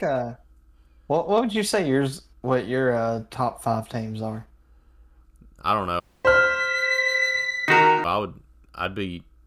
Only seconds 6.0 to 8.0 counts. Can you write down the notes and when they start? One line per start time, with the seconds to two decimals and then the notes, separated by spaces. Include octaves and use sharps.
6.25 C5 F6 B6
7.68 D#3 D#4 F#4 A#4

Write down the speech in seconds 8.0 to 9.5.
I would. I'd be.